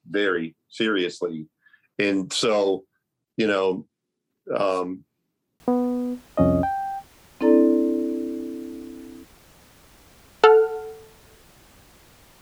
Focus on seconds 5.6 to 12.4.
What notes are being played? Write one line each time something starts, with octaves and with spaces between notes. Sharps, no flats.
B3
C2 F2 C#4 D#5
G5
C4 D4 E4 A4 D5 A#5
A4 F#5 F6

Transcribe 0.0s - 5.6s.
very seriously. And so, you know, um,